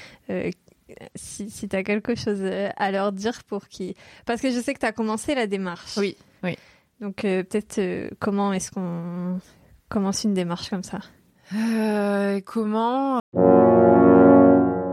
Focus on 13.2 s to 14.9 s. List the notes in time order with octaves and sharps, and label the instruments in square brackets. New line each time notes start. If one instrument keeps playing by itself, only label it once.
[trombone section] F#2 A#2 F3 C#4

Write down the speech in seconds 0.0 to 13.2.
Euh, si, si tu as quelque chose à leur dire pour qui... Parce que je sais que tu as commencé la démarche. Oui, oui. Donc peut-être comment est-ce qu'on commence une démarche comme ça? Comment?